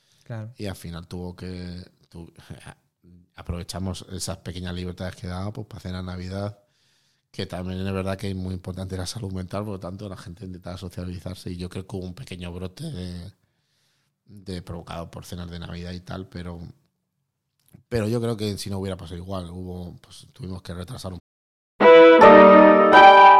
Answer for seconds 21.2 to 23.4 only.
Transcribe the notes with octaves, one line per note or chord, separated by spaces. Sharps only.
E4 B4
G3 A#3 D#4 A4 D5 D#5
G3 G5 G#5 B5